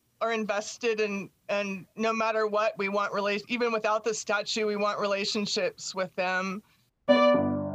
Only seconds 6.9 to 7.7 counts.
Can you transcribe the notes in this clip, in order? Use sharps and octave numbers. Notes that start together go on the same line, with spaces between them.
B3 D5
G1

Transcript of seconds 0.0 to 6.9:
are invested in and no matter what we want relation even without the statue we want relationships with them